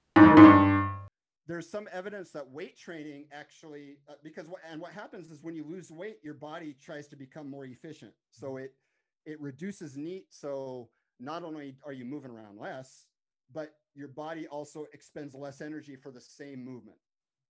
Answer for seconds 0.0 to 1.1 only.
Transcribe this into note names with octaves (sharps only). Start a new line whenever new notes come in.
G#2
F2
D#3
G#2
G2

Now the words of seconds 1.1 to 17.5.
there's some evidence that weight training actually uh, because what and what happens is when you lose weight your body tries to become more efficient. So mm-hmm. it it reduces NEAT so not only are you moving around less but your body also expends less energy for the same movement.